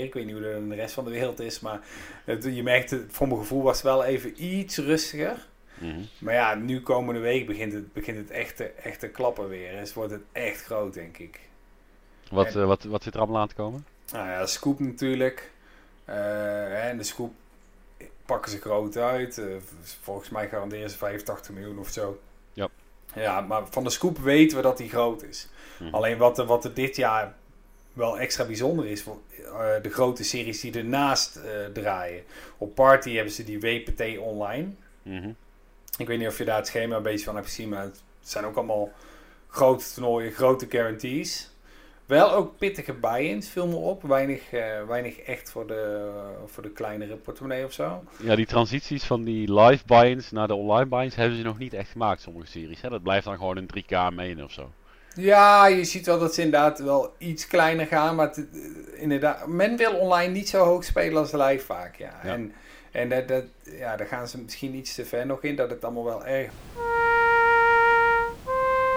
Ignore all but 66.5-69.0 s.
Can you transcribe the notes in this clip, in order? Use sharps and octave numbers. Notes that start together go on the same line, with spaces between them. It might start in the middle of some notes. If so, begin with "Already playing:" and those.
A#4
C5